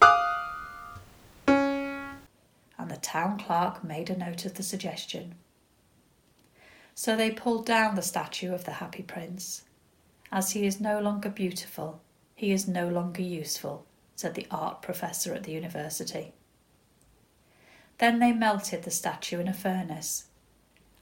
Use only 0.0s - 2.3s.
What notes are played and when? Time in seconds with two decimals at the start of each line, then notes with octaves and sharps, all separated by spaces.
0.02 F5 D6 D#6 F6 F#6
1.48 C#4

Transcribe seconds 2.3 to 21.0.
And the town clerk made a note of the suggestion. So they pulled down the statue of the happy prince. As he is no longer beautiful, he is no longer useful, said the art professor at the university. Then they melted the statue in a furnace